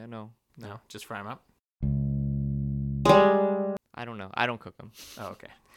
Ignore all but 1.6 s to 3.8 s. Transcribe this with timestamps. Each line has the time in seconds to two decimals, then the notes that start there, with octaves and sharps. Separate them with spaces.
1.82 C#2
3.05 G3 G#3